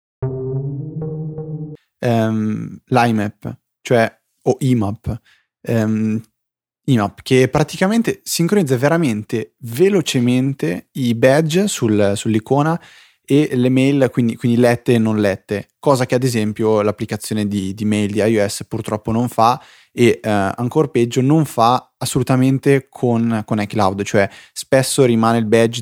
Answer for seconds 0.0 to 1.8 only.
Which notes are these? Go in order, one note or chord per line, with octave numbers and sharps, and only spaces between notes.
C3
C#3
D3
D#3
E3
D#3
D#3
D3